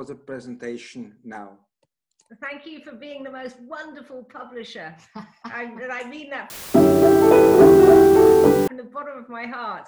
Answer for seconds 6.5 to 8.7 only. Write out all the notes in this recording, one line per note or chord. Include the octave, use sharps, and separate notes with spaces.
F#2 D3 F#3 E4 G4
E4 G4
A4
G4 B4
F#4
E2 D3 G3 E4 G4
F#4
E4 G4
F#4 A4
D3 G3 G4 B4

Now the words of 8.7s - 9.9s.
from the bottom of my heart.